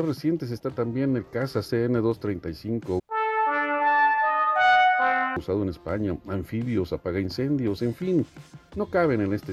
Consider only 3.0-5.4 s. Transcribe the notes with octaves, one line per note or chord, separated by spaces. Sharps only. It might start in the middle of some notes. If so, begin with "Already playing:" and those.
A4
D4
A5
D#5
F#5
C4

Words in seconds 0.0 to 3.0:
recientes está también el Casa CN-235